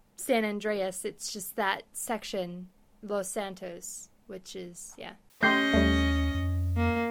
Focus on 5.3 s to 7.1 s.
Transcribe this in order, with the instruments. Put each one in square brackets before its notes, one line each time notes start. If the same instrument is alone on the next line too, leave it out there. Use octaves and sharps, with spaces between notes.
[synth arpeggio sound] A3 G4 C6 [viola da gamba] C#4 D#5 [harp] G6 C7
[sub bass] D#2 [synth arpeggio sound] G3 A3
[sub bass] F2
[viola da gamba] A#3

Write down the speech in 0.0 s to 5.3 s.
San Andreas. It's just that section, Los Santos, which is yeah.